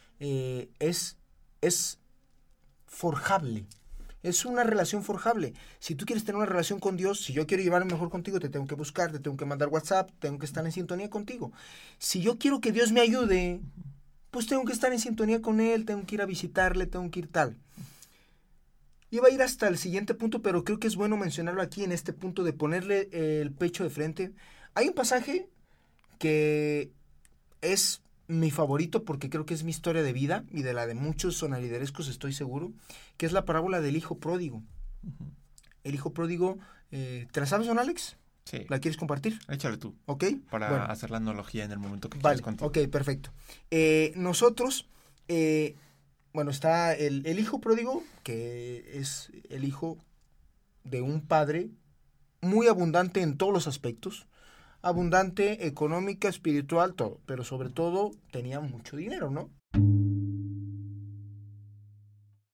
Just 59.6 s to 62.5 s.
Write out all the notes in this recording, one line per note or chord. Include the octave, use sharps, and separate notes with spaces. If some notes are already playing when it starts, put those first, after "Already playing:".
G#2 D4